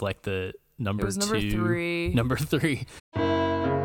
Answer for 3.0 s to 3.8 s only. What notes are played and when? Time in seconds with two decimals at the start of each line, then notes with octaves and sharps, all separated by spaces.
3.15 F#1 E4
3.64 C#3